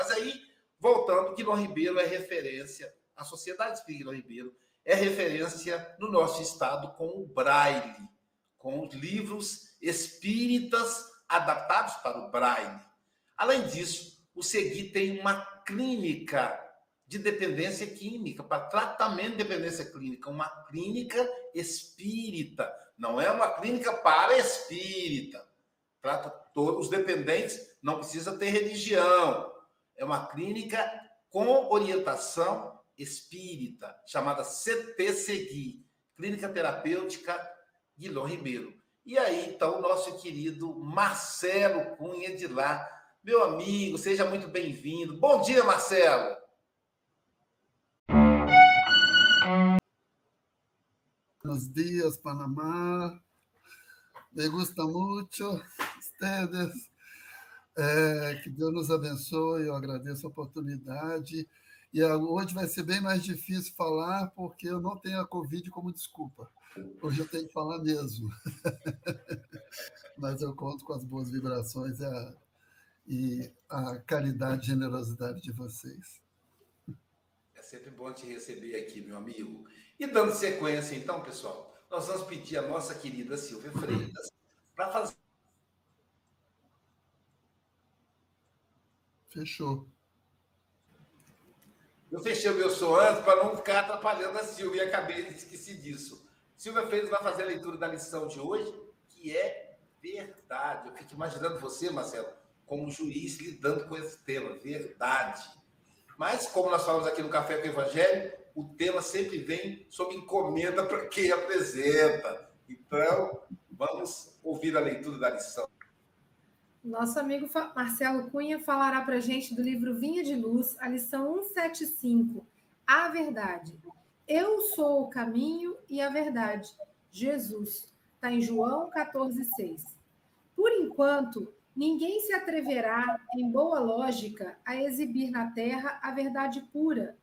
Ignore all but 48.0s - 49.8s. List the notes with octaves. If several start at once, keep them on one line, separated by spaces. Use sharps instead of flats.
D2
F#5
F#6
F#3